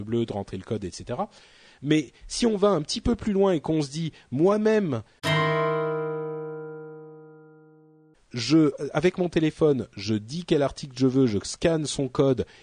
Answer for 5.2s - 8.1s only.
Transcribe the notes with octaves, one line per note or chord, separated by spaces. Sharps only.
D#3 E4 A#5 C6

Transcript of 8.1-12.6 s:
je avec mon téléphone, je dis quel article je veux, je scanne son code